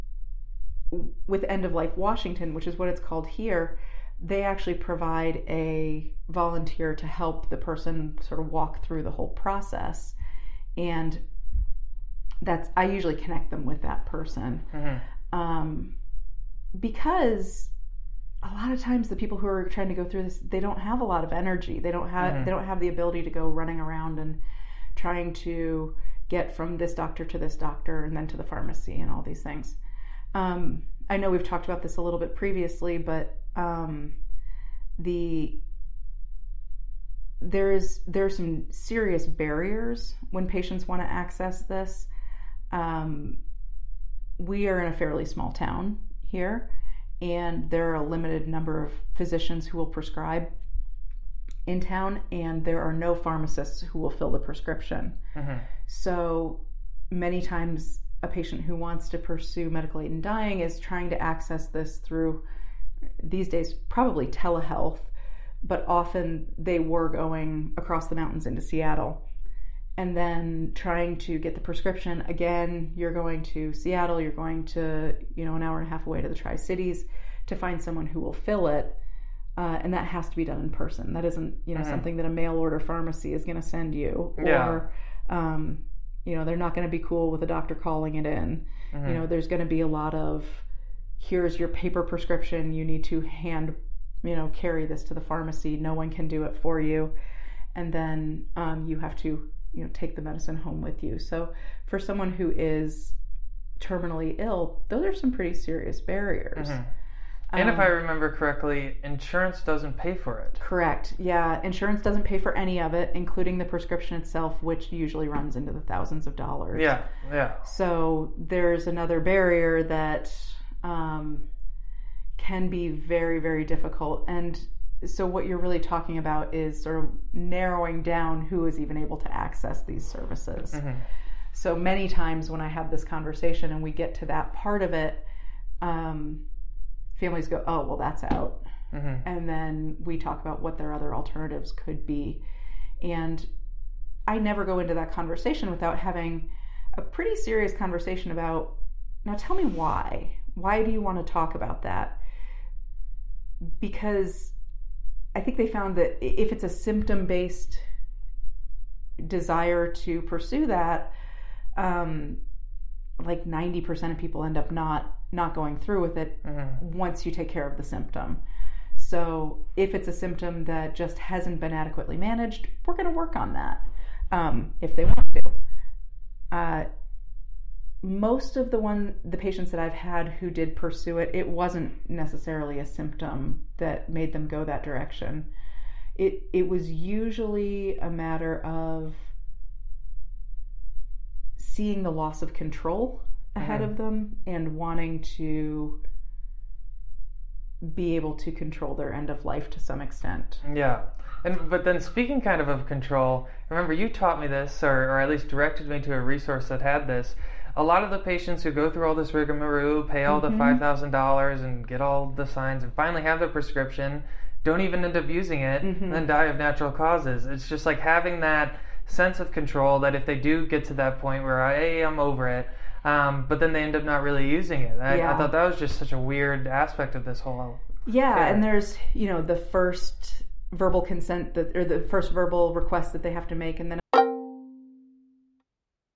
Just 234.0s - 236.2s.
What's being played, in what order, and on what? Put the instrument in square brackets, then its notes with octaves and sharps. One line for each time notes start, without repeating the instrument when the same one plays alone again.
[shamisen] C4 A#4 G5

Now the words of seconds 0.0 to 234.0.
with end of life washington which is what it's called here they actually provide a volunteer to help the person sort of walk through the whole process. And that's i usually connect them with that person. Um, because a lot of times the people who are trying to go through this they don't have a lot of energy. They don't have they don't have the ability to go running around and trying to get from this doctor to this doctor and then to the pharmacy and all these things. Um, i know we've talked about this a little bit previously but um, the there is there are some serious barriers when patients want to access this. Um, we are in a fairly small town here and there are a limited number of physicians who will prescribe in town and there are no pharmacists who will fill the prescription. Mm-hmm. So many times a patient who wants to pursue medical aid in dying is trying to access this through these days probably telehealth but often they were going across the mountains into seattle. And then trying to get the prescription again you're going to seattle you're going to you know an hour and a half away to the tri-cities to find someone who will fill it uh, and that has to be done in person that isn't you know Mhm. something that a mail order pharmacy is going to send you Yeah. or um, you know they're not going to be cool with a doctor calling it in Mhm. you know there's going to be a lot of here's your paper prescription you need to hand you know carry this to the pharmacy no one can do it for you and then um, you have to you know take the medicine home with you so for someone who is terminally ill those are some pretty serious barriers Mhm. And if Um, I remember correctly, insurance doesn't pay for it. correct yeah insurance doesn't pay for any of it including the prescription itself which usually runs into the thousands of dollars Yeah, yeah. So there's another barrier that um, can be very, very difficult. And so what you're really talking about is sort of narrowing down who is even able to access these services. Mhm. So many times when I have this conversation and we get to that part of it, um, families go, "Oh, well, that's out." Mhm. and then we talk about what their other alternatives could be. And I never go into that conversation without having a pretty serious conversation about now tell me why. Why do you want to talk about that? Because I think they found that if it's a symptom based desire to pursue that, um, like 90% of people end up not not going through with it Mhm. once you take care of the symptom. So if it's a symptom that just hasn't been adequately managed, we're going to work on that um, if they want to. Uh, most of the one the patients that I've had who did pursue it, it wasn't necessarily a symptom that made them go that direction. It it was usually a matter of seeing the loss of control ahead Mhm. of them and wanting to be able to control their end of life to some extent. Yeah. And but then speaking kind of of control, remember you taught me this or, or at least directed me to a resource that had this. A lot of the patients who go through all this rigmarole, pay all the Mhm. five thousand dollars and get all the signs and finally have the prescription, don't even end up using it Mhm. and then die of natural causes. It's just like having that sense of control that if they do get to that point where I, hey, I'm over it, um, but then they end up not really using it. I, I thought that was just such a weird aspect of this whole. Yeah, Yeah. and there's, you know, the first verbal consent that or the first verbal request that they have to make and then